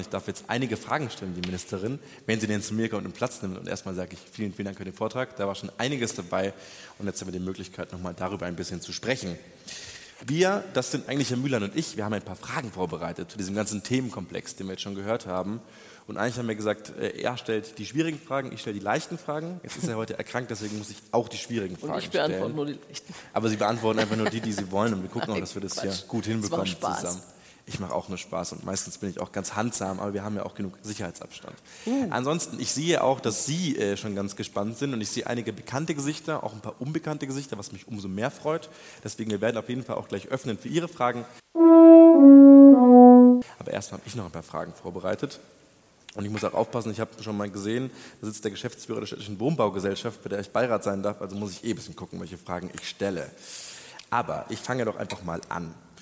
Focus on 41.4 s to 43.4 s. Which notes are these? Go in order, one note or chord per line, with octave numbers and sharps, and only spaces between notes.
E4
C#4
B3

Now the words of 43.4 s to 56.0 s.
aber erstmal habe ich noch ein paar Fragen vorbereitet. Und ich muss auch aufpassen, ich habe schon mal gesehen, da sitzt der Geschäftsführer der städtischen Wohnbaugesellschaft, bei der ich Beirat sein darf, also muss ich eh ein bisschen gucken, welche Fragen ich stelle. Aber ich fange doch einfach mal an.